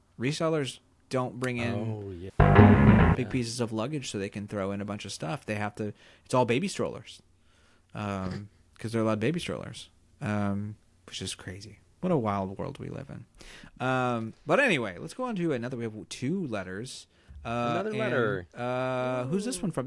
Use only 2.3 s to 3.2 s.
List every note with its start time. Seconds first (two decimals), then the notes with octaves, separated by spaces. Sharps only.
2.39 G1
2.58 G2 G#3 A3 B3
2.73 C#2
2.86 A#1 A2 G3
2.98 G#1 E2